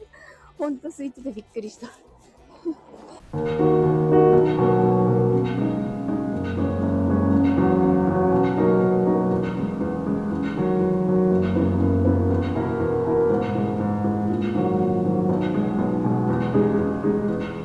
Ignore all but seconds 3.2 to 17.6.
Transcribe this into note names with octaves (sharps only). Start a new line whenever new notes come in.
D#2
D#3 A#3 D#4 F#4
D#2
D#3 A#3 D#4 F#4
B1
B2 F#3 A#3
B1
B2 F#3 A#3
C#3
G#3 D#4
C#3
G#3 D#4
F#1
E2 C#3 G#3 C#4
F#1
E2 C#3 G#3 C#4
E1
E2 C#3 F#3
E1
E2 C#3 F#3
B2
F#3 A#3 D#4 A#4
B2
F#3 A#3 D#4 A#4
E2
C#3 G#3
E2
C#3 G#3
E2
D#3 F#3
E2
D#3 F#3
F#1
F#2 C#3 E3 B3
F#1
F#2 C#3 E3 B3
E2
B2 A#3 E4 A#4
E2
B2 A#3 E4 A#4
G#2
E3 G#3
G#2
E3 G#3
A#1
G#2 D#3 F#3
A#1
G#2 D#3 F#3
B1
B2 G#3
B1
B2 G#3
E2
C#3 G#3 D#4 G#4
E2
C#3 G#3 D#4 G#4
E2